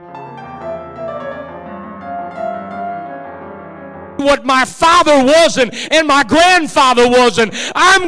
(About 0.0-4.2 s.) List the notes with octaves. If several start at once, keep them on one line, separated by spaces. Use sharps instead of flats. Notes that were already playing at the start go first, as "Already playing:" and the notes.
Already playing: F3
C#3
A5
A#3
G5
E2
F3 E5
C#3
A#3 E5
D5
E2
C#5
C#4 D5
F3
G2
G2
C#4 F5
F3
F5
G2 E5
G2
G3 F5
E3
C#4
F2
G3
E3
C#4
F2